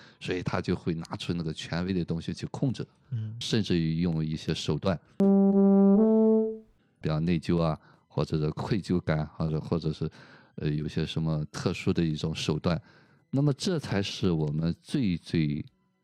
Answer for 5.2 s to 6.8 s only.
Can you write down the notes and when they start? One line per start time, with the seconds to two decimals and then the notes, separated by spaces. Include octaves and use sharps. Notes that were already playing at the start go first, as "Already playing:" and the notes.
Already playing: G3
5.53 G3
5.97 A3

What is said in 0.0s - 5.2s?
所以他就会拿出那个权威的东西去控制，嗯。甚至于用一些手段，